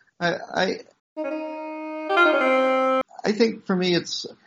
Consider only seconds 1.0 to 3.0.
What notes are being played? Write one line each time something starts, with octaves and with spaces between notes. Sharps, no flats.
D#4
C#4
D#4
G4
F4
D#4
C#4
C4